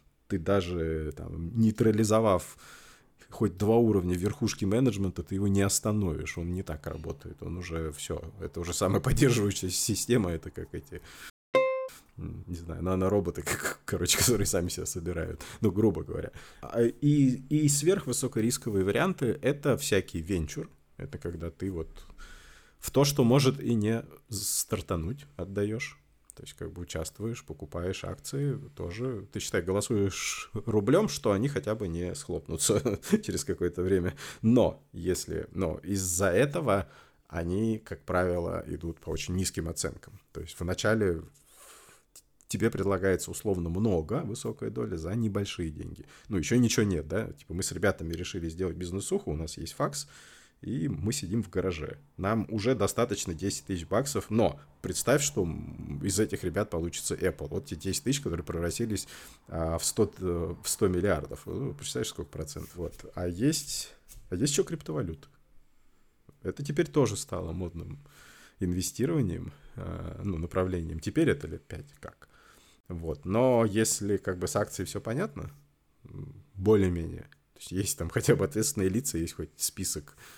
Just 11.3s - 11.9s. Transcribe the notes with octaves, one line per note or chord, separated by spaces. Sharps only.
C5